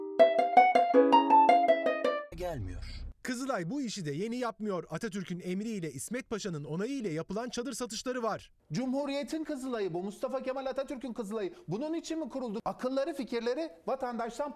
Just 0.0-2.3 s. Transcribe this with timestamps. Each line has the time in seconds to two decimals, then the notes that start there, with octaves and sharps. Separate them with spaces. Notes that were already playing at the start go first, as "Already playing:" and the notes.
Already playing: D#4 G4
0.19 E5
0.38 F5
0.57 F#5
0.75 F5
0.94 C#4 E4 G#4 B4
1.12 A#5
1.30 A5
1.49 F5
1.68 E5
1.86 D#5
2.04 D5